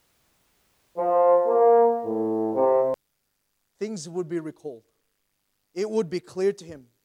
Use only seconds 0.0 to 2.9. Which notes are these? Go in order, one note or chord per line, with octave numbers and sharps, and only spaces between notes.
F3
A#3
A2
C3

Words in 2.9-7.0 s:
Things would be recalled. It would be clear to him